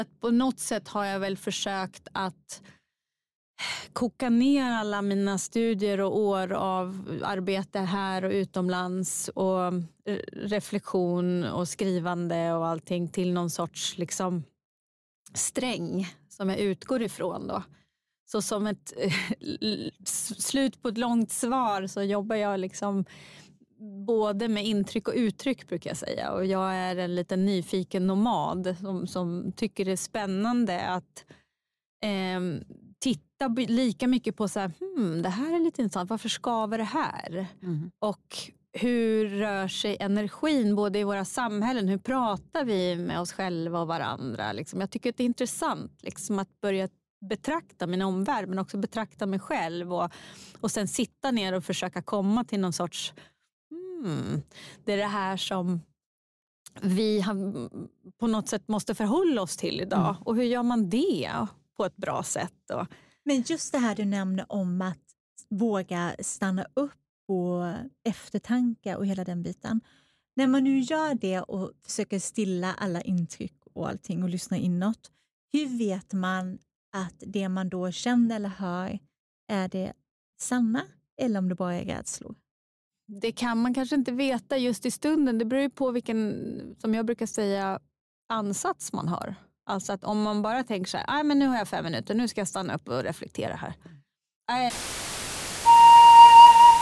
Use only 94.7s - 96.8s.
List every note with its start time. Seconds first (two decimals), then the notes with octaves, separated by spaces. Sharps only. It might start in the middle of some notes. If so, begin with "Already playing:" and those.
95.66 A#5